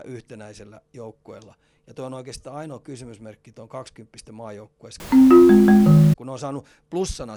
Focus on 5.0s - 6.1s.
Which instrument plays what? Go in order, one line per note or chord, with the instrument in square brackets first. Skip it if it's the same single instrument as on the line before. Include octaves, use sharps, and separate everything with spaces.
[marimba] C4
F4
G#3
G#3
D#3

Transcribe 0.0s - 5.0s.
yhtenäisellä joukkueella. Ja tuo on oikeastaan ainoa kysymysmerkki tuon 20 maajoukkueessa,